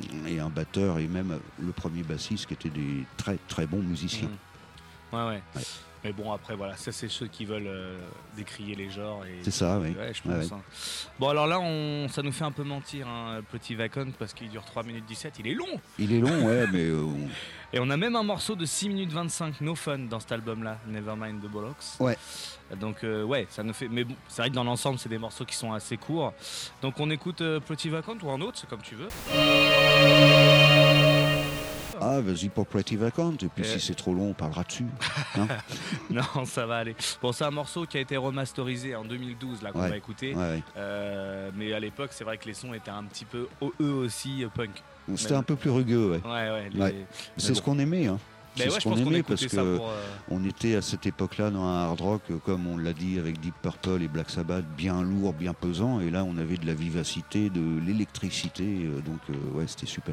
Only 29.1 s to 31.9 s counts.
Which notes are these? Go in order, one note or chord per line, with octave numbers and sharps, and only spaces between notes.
D3 C5 C#5 D#5 F6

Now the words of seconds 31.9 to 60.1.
hein. ah vas-y pour Pretty Vacant et puis Euh. si c'est trop long on parlera dessus. Non, ça va aller. Bon, c'est un morceau qui a été remasterisé en 2012, là, qu'on Ouais. va écouter. Ouais. Euh, mais à l'époque, c'est vrai que les sons étaient un petit peu, eux aussi, punk. C'était un peu plus rugueux, ouais. Ouais, ouais. les- Ouais. mais C'est ce qu'on aimait, hein. Mais C'est ouais, ce je qu'on aimait parce que pour. euh, on était à cette époque-là dans un hard rock, euh, comme on l'a dit, avec Deep Purple et Black Sabbath, bien lourd, bien pesant, et là on avait de la vivacité, de l'électricité, euh, donc euh, ouais, c'était super.